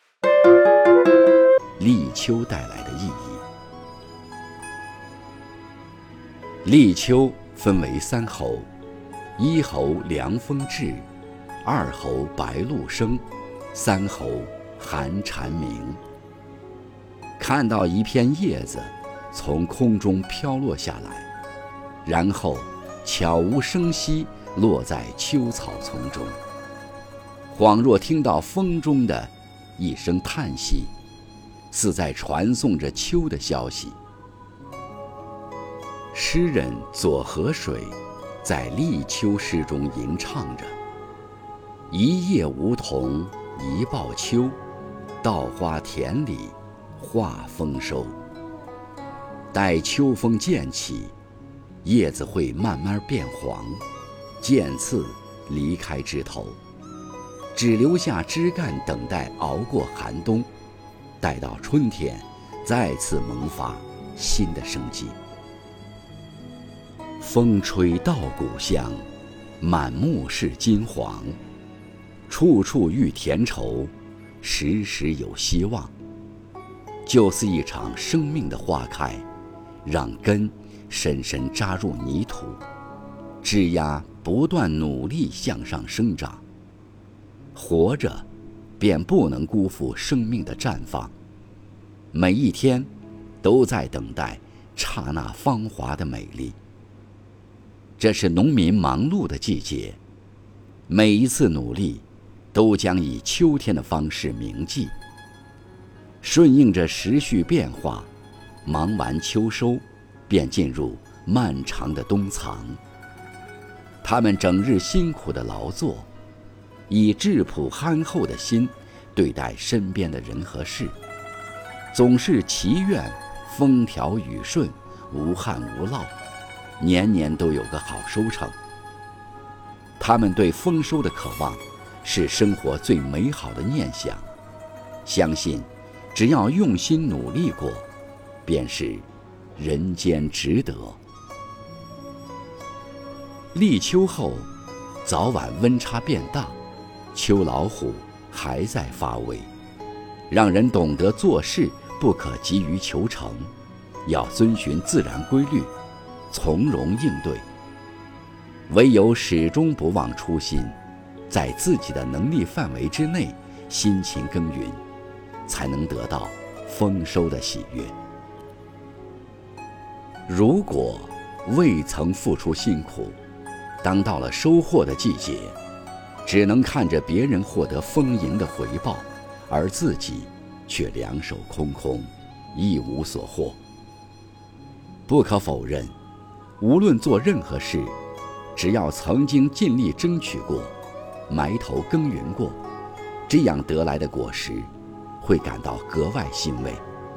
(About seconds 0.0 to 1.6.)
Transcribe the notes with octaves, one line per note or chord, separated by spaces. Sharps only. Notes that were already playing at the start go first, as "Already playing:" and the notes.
C5 D5
F4
G#4
F4
B4
E4 C5
E4